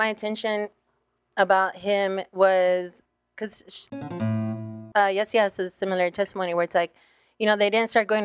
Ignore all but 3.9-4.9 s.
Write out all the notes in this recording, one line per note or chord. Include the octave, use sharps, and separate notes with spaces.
C#4
D3
F3
A2